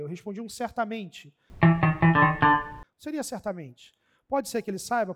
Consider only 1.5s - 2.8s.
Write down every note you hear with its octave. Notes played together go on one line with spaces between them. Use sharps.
E3
D#3
E3
D3
D#3
D3